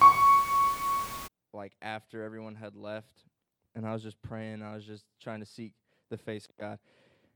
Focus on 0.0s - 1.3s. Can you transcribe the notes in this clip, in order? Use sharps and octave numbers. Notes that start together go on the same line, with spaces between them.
C#6